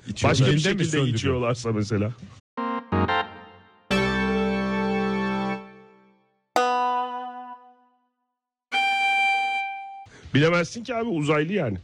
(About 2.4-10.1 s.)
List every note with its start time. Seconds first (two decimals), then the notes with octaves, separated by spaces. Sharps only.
2.57 A#3 C4
2.92 F#2 G#3 A#3 D#4
3.08 A4 C5 F5 G5 A#5
3.90 C2 G3 A4 G5 A5 C#6
6.56 B3
8.73 G5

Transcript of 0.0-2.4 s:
İçiyorlar. Başka bir Elinde mi şekilde söndürüyor? içiyorlarsa mesela.